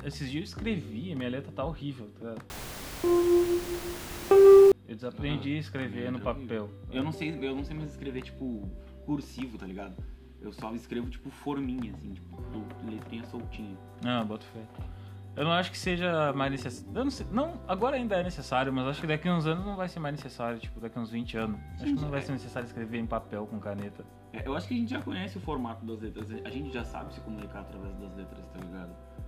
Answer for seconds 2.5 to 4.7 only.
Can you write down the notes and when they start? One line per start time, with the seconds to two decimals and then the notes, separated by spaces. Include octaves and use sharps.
3.04 F4
4.31 G4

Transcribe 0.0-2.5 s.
Esses dias eu escrevi, minha letra tá horrível, tá?